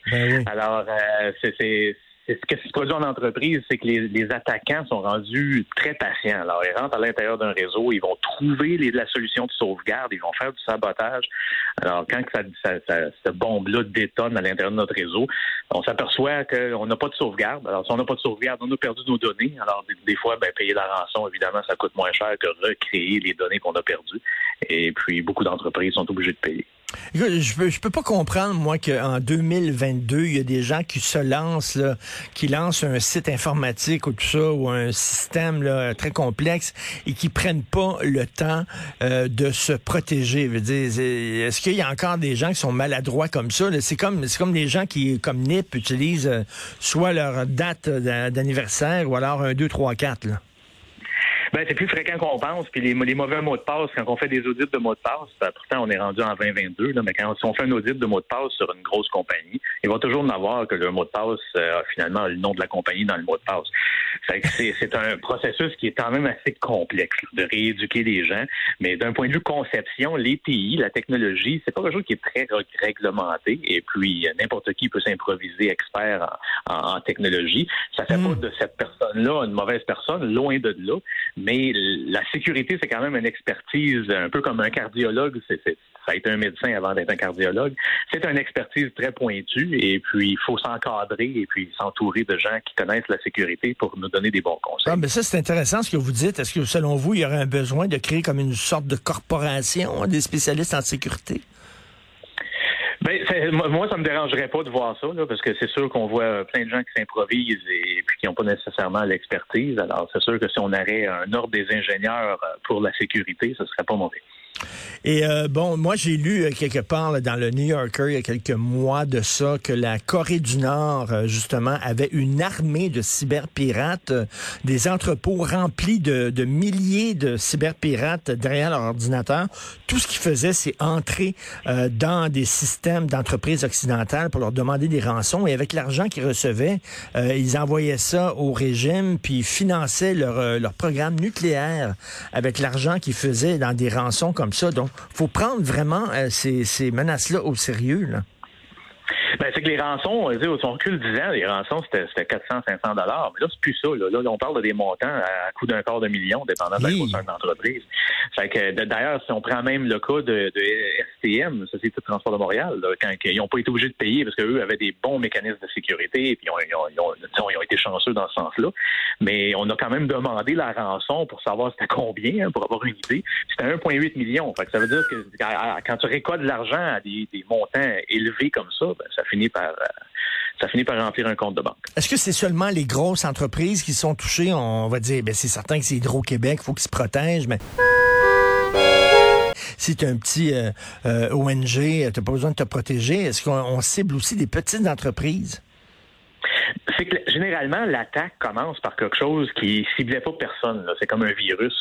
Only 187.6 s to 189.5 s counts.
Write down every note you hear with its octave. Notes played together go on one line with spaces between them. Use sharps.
B4 G#6
G4
G2 C#5 F5 G#5
G#4 A#4